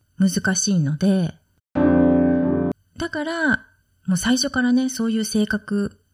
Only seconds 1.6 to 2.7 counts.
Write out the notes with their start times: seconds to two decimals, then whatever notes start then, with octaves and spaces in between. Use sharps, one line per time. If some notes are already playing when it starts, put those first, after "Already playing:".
1.75 F2 D3 G3 C4 D4
2.43 F2 D3 G3